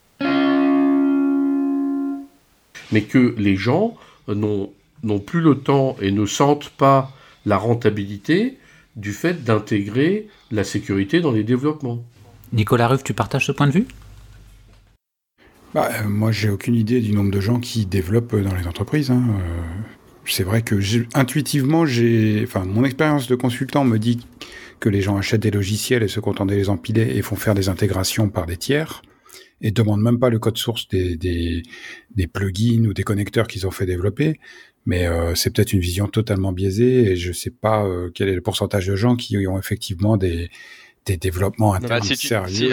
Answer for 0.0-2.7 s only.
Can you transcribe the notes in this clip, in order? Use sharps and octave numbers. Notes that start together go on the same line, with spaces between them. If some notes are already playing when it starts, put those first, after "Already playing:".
C#4 F4